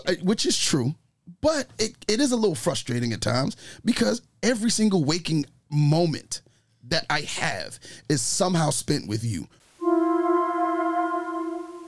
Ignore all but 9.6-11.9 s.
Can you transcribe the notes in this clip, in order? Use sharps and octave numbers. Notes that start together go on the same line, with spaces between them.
E4 F4 C6